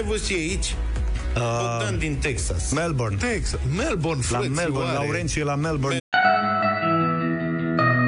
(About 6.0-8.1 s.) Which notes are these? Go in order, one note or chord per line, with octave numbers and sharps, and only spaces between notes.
F#5
G#2 E5
G#2
G#2 E5
E3
E2
E2
E2
E2
B2 D#5